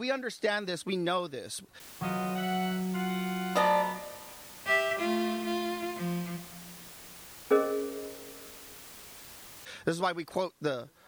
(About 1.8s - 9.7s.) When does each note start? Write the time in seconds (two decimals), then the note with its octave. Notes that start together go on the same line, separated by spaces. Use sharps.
2.01 F#3 B3 F4 D#5
2.35 E5 F#5
2.93 F4 F#5
3.55 F3 A3 B3 D5 D#5 A5 A#5
4.66 G4 E5
5.00 A3 F4
5.45 F4
5.96 F3
7.51 C#4 G#4 A#4 C5 D#5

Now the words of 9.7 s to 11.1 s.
This is why we quote the